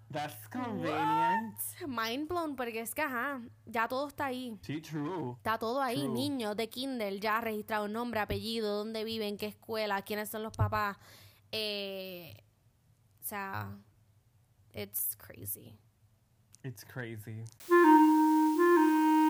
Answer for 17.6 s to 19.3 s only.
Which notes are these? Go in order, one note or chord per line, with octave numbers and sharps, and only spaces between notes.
F4
D#4
D#4
F4
D#4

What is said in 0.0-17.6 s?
That's convenient. What? Mind blown, porque es que, ajá, ya todo está ahí. Sí, true. Está todo ahí, True. niños de Kindle, ya registrado nombre, apellido, dónde viven, qué escuela, quiénes son los papás. Eh, o sea, it's crazy. It's crazy.